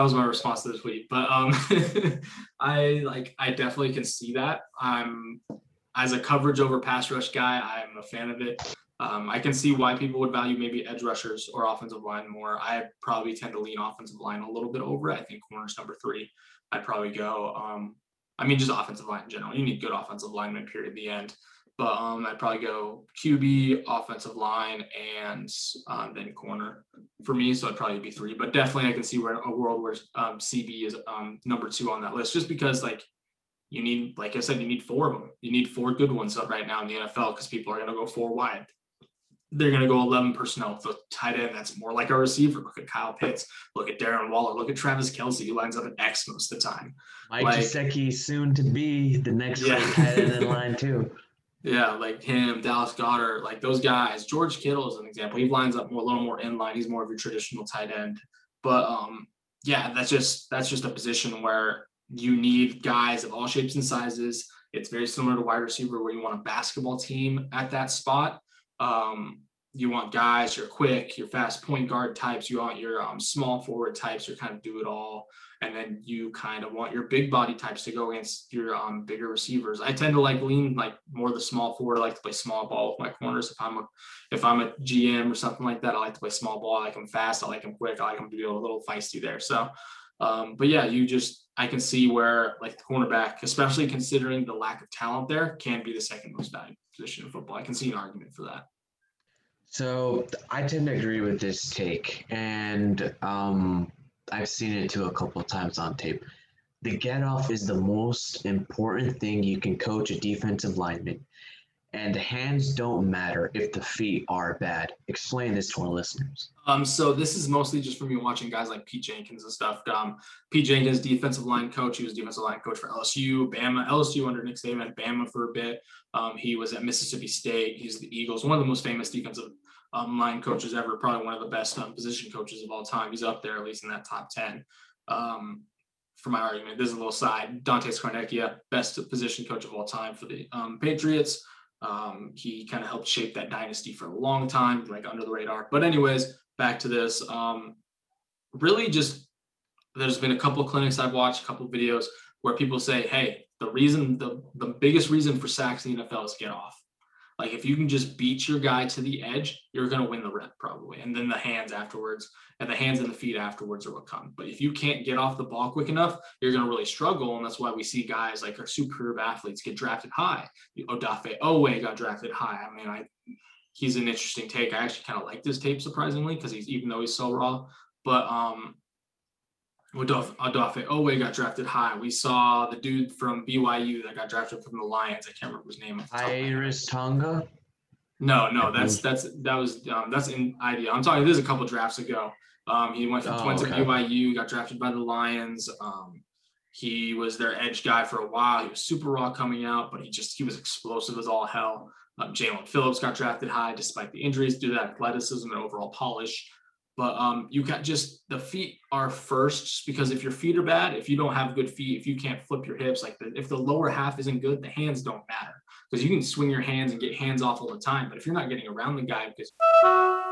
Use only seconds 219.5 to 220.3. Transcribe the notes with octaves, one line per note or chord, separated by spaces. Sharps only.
E5
E5
F#4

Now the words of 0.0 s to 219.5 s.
was my response to the tweet. But um, I like I definitely can see that. I'm as a coverage over pass rush guy. I'm a fan of it. Um, I can see why people would value maybe edge rushers or offensive line more. I probably tend to lean offensive line a little bit over. I think corners number three. I'd probably go. Um, I mean, just offensive line in general. You need good offensive linemen, period, at the end. But um, I'd probably go QB, offensive line, and um, then corner for me. So I'd probably be three. But definitely, I can see where a world where um, CB is um, number two on that list, just because like you need, like I said, you need four of them. You need four good ones up right now in the NFL because people are going to go four wide they're going to go 11 personnel with a tight end that's more like a receiver. Look at Kyle Pitts. Look at Darren Waller. Look at Travis Kelce, who lines up at X most of the time. Mike like, Gesicki soon to be the next yeah. tight end in line too. Yeah, like him, Dallas Goedert, like those guys. George Kittle is an example. He lines up more, a little more in line. He's more of your traditional tight end. But um, yeah, that's just that's just a position where you need guys of all shapes and sizes. It's very similar to wide receiver, where you want a basketball team at that spot um, you want guys, you're quick, you're fast point guard types, you want your um, small forward types, you kind of do it all. And then you kind of want your big body types to go against your um, bigger receivers. I tend to like lean like more the small forward. I like to play small ball with my corners. If I'm a if I'm a GM or something like that, I like to play small ball. I like them fast. I like them quick. I like them to be a little feisty there. So, um, but yeah, you just I can see where like the cornerback, especially considering the lack of talent there, can be the second most valuable position in football. I can see an argument for that. So I tend to agree with this take, and um, I've seen it too a couple of times on tape. The get off is the most important thing you can coach a defensive lineman, and the hands don't matter if the feet are bad. Explain this to our listeners. Um, so this is mostly just from me watching guys like Pete Jenkins and stuff. Um, Pete Jenkins, defensive line coach. He was defensive line coach for LSU, Bama, LSU under Nick Saban, Bama for a bit. Um, he was at Mississippi State. He's the Eagles, one of the most famous defensive um, line coaches ever. Probably one of the best um, position coaches of all time. He's up there at least in that top ten. Um, for my argument, this is a little side. Dante Scarnecchia, best position coach of all time for the um, Patriots. Um, he kind of helped shape that dynasty for a long time, like under the radar. But anyways, back to this. Um, really, just there's been a couple clinics I've watched, a couple videos where people say, "Hey, the reason, the the biggest reason for sacks in the NFL is get off." Like if you can just beat your guy to the edge, you're going to win the rep probably. And then the hands afterwards and the hands and the feet afterwards are what come. But if you can't get off the ball quick enough, you're going to really struggle. And that's why we see guys like our superb athletes get drafted high. Odafe Oweh got drafted high. I mean, I he's an interesting take. I actually kind of like this tape surprisingly because he's even though he's so raw. But um Odafe Oweh got drafted high. We saw the dude from BYU that got drafted from the Lions. I can't remember his name. Khyiris Tonga. No, no, that's that's that was um, that's in idea. I'm talking. This is a couple drafts ago. Um, he went from oh, went okay. to BYU, got drafted by the Lions. Um, he was their edge guy for a while. He was super raw coming out, but he just he was explosive as all hell. Um, Jaelan Phillips got drafted high despite the injuries, due to athleticism and overall polish. But um, you got just the feet are first because if your feet are bad, if you don't have good feet, if you can't flip your hips, like the, if the lower half isn't good, the hands don't matter because you can swing your hands and get hands off all the time. But if you're not getting around the guy because